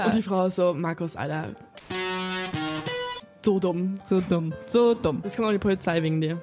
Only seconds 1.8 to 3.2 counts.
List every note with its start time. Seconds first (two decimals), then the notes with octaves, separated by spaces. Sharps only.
1.91 F#3
2.55 D#3
2.88 B4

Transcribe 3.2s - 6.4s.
so dumm. So dumm, so dumm. Jetzt kommt auch die Polizei wegen dir.